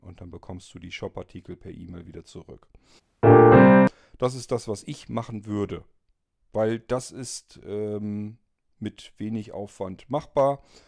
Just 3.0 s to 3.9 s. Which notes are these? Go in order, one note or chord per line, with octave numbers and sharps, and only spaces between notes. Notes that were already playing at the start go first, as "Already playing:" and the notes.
A#2 A3 D4 G4
C3 G3 C4